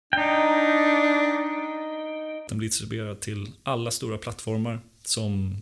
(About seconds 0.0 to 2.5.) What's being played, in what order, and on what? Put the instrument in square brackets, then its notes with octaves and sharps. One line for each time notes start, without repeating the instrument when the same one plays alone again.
[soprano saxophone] D4 [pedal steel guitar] D#4 G5